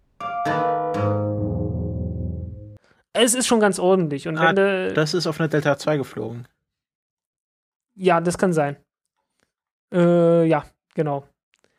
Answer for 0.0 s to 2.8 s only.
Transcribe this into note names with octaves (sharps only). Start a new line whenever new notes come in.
F5 D6
D#3 A#3 A4 B4 A5
G#2
B1 E2